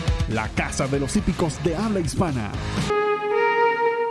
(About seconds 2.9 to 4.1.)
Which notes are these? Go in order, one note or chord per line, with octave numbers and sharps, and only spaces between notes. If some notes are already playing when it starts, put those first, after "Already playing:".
Already playing: G#4
A#4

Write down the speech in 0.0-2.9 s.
la casa de los hípicos de habla hispana.